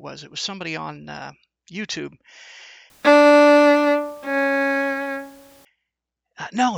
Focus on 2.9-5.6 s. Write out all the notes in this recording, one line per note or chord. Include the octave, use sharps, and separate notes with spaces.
D4
C#4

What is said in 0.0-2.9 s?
was. It was somebody on uh, YouTube,